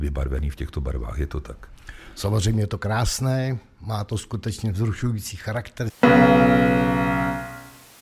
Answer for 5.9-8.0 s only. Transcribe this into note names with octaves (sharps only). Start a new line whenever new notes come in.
B1 C#3 B3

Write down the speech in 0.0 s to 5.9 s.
vybarvený v těchto barvách, je to tak? Samozřejmě je to krásné, má to skutečně vzrušující charakter,